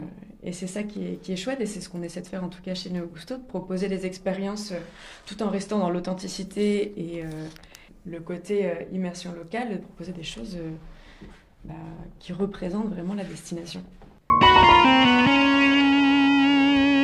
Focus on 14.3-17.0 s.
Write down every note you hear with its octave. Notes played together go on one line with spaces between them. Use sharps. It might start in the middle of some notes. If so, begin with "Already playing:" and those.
Already playing: C6 C#6
F#4 B5
A#5
F4 B5
C4
B3
C#4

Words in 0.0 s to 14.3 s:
et c'est ça qui est, qui est, chouette, et c'est ce qu'on essaie de faire en tout cas chez Neo Gusto, de proposer des expériences tout en restant dans l'authenticité et le côté immersion locale, de proposer des choses bah, qui représente vraiment la destination.